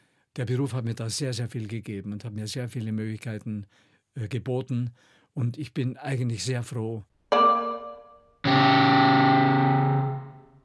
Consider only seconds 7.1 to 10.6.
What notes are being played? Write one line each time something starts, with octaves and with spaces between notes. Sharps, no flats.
A#3 D5
C#3 G4